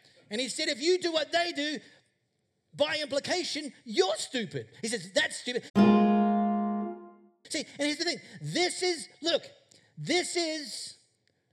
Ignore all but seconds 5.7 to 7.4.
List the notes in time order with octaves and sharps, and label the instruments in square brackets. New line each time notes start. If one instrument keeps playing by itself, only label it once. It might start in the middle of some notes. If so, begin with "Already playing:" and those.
[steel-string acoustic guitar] G#3 A#3 F4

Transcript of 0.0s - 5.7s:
And he said, if you do what they do, by implication, you're stupid. He says, that's stupid.